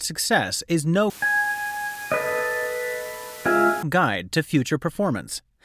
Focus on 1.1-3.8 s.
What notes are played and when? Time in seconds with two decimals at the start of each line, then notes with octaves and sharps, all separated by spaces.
1.22 G#5
2.12 A4 B4 D#5
3.46 G#3 F4 G#4 E5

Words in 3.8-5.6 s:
guide to future performance.